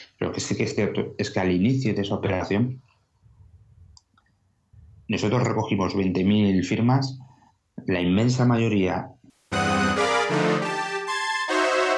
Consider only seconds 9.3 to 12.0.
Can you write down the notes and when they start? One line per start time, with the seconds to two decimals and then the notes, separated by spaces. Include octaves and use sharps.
9.52 E2 G2 C4 F#5 D#6 F#6
9.96 G#4 A#4 D5 F5 B5 D6
10.29 D3 F3 A3 D4 D#4
10.62 G4 A5
11.07 A5 C6 G#6 A6
11.48 D#4 F#4 C5 C#5 E5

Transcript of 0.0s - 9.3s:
Lo que sí que es cierto es que al inicio de esa operación, nosotros recogimos 20.000 firmas, la inmensa mayoría,